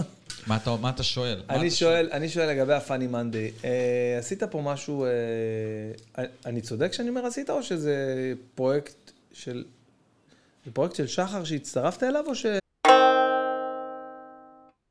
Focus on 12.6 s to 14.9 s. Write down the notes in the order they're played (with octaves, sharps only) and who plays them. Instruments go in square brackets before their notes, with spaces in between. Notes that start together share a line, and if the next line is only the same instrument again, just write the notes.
[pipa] D#3 C4